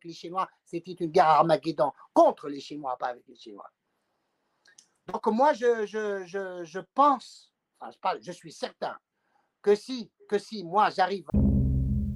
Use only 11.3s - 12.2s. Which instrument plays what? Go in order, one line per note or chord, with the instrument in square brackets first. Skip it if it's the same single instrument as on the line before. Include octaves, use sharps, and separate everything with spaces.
[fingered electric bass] E1 C2 C3 G#3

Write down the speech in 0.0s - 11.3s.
les Chinois, c'était une guerre Armageddon contre les Chinois, pas avec les Chinois. Donc moi, je, je, je, je pense, enfin, je, parle, je suis certain que si, que si moi j'arrive